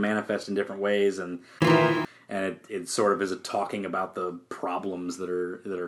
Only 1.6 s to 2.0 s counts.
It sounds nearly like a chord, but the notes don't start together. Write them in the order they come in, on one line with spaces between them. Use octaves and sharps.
E3 F4 D#3 E4